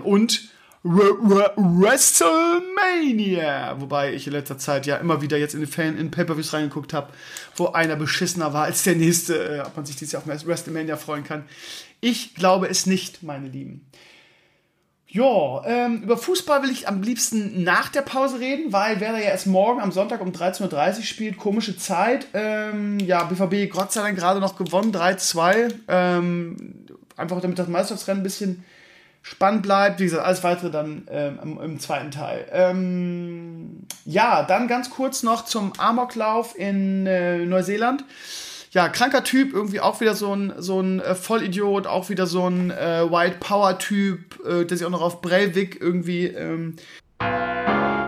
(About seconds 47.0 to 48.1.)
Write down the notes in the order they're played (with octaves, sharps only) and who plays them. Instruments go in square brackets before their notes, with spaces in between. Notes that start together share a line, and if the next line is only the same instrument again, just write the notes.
[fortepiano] B1 [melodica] F4 B4
[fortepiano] C#2 G#3 D5 [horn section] F#2 A2 F5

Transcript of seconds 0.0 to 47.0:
Und WrestleMania, wobei ich in letzter Zeit ja immer wieder jetzt in den Fan in Pay-per-Views reingeguckt habe, wo einer beschissener war als der nächste, äh, ob man sich dieses Jahr auf WrestleMania freuen kann. Ich glaube es nicht, meine Lieben. Ja, ähm, über Fußball will ich am liebsten nach der Pause reden, weil wer da ja erst morgen am Sonntag um 13.30 Uhr spielt, komische Zeit. Ähm, ja, BVB Gott sei Dank gerade noch gewonnen, 3-2. Ähm, einfach damit das Meisterschaftsrennen ein bisschen spannend bleibt. Wie gesagt, alles weitere dann ähm, im, im, zweiten Teil. Ähm, ja, dann ganz kurz noch zum Amoklauf in äh, Neuseeland ja, kranker Typ, irgendwie auch wieder so ein, so ein äh, Vollidiot, auch wieder so ein äh, White Power Typ, äh, der sich auch noch auf Breivik irgendwie ähm,